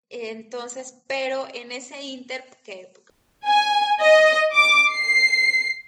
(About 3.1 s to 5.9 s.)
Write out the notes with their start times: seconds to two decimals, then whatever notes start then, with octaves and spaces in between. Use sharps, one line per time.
3.46 G#5
4.01 D#5
4.55 D6
4.91 C7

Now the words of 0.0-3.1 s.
Entonces, pero en ese inter, que,